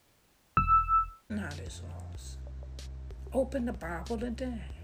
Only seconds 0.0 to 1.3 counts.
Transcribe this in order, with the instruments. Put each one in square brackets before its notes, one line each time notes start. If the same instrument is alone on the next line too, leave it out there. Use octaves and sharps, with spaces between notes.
[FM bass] E1 [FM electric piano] E6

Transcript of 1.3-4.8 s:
not his laws. Open the Bible today.